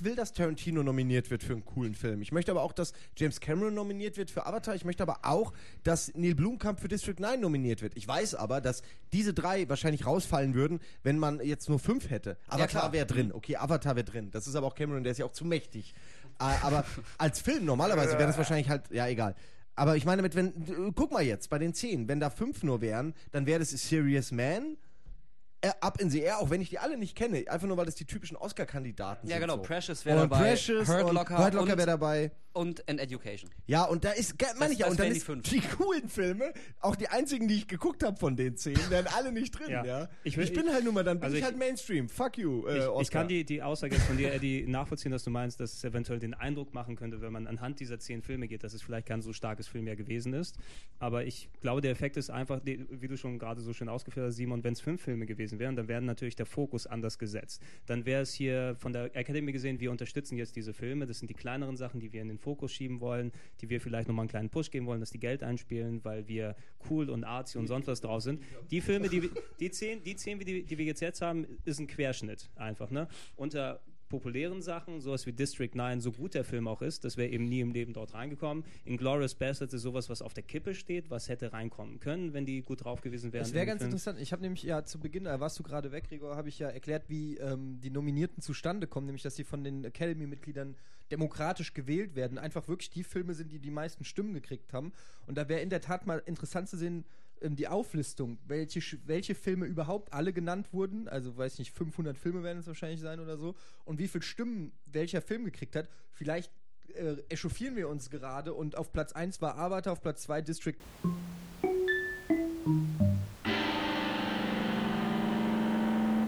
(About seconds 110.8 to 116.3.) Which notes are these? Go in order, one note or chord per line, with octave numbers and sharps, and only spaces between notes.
F3
F#4
A6
E4
D#3
G2
A2 G3